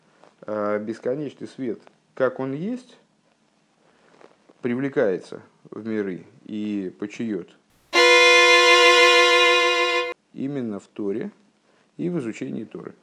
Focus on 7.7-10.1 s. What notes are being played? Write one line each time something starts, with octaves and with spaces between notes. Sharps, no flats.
F4 B4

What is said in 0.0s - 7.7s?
бесконечный свет, как он есть, привлекается в миры и почиет